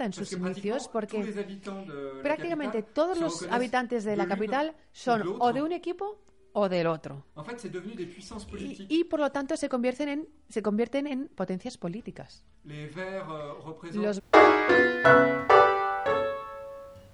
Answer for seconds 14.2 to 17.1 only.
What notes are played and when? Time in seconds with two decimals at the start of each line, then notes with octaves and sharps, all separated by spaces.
14.33 D#4 E4 F#4 G#4 A#4 D5
14.68 B3 F4
15.04 C#3 B3 E5 F#6
15.49 G4 A4 B4 D5
16.06 A4 C#5